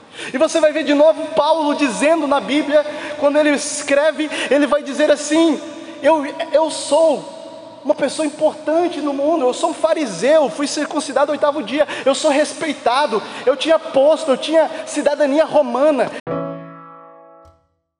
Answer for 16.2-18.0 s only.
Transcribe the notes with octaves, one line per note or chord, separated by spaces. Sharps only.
E3 C#4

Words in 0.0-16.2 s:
E você vai ver de novo Paulo dizendo na Bíblia, quando ele escreve, ele vai dizer assim: Eu, eu sou uma pessoa importante no mundo. Eu sou um fariseu, fui circuncidado no oitavo dia. Eu sou respeitado. Eu tinha posto, eu tinha cidadania romana.